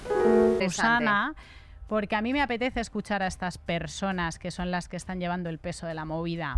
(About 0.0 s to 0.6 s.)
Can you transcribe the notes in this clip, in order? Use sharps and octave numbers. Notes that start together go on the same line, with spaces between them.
A3 F#4 G#4 A#4 B4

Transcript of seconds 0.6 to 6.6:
Susana porque a mí me apetece escuchar a estas personas que son las que están llevando el peso de la movida.